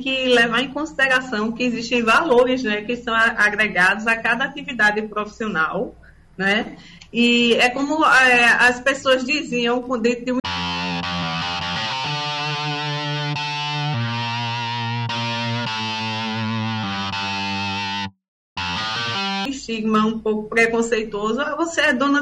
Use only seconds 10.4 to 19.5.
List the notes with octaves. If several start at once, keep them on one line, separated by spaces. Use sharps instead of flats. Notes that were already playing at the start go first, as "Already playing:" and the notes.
F2
F2
E2
F2
F2
A2
C3
D3
D3
A#2
A#2
A2
G2
G2
F2
A2
A#2
G3